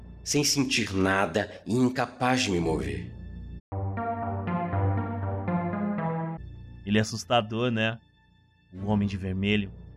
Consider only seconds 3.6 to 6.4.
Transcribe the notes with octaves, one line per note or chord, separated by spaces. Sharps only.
G2
A#3
G2
F3
G2
A#3
G2
F3
G#3
E3